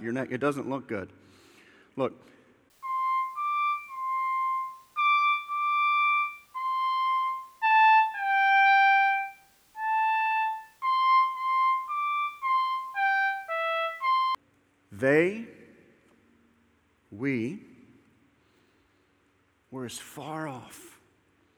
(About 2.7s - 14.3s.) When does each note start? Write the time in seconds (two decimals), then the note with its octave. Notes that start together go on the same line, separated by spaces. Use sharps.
2.84 C6
3.37 D6
3.90 C6
4.97 D6
5.51 D6
6.57 C6
7.63 A5
8.17 G5
9.77 A5
10.83 C6
11.36 C6
11.89 D6
12.43 C6
12.96 G5
13.50 E5
14.03 C6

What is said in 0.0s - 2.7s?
of your neck. It doesn't look good. Look,